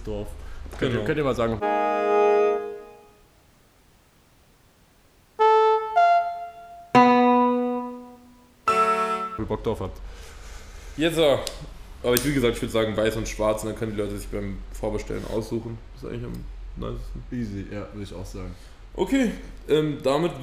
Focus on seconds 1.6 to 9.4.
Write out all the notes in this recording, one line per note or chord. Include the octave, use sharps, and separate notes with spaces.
G#3 A#3 D#4 G#4
A4
F5
B3
F#3 A3 E6